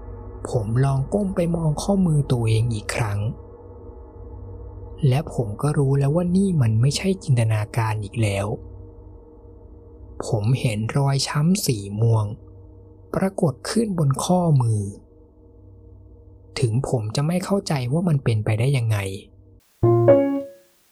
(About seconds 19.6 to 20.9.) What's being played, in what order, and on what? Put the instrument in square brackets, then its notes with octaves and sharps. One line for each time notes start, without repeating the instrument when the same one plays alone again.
[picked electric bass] A#2 [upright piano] F4
[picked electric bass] C#4 [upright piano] C#5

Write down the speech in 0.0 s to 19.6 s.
ผมลองก้มไปมองข้อมือตัวเองอีกครั้งและผมก็รู้แล้วว่านี่มันไม่ใช่จินตนาการอีกแล้วผมเห็นรอยช้ำสีม่วงปรากฏขึ้นบนข้อมือถึงผมจะไม่เข้าใจว่ามันเป็นไปได้ยังไง